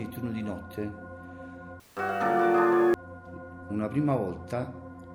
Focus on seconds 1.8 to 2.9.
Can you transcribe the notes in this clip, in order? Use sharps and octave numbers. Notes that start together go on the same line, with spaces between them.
G2 F#4
F5
A#2 D3 F#3 D4
F#4 D6
D4 F4 G#4
C#5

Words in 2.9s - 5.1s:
una prima volta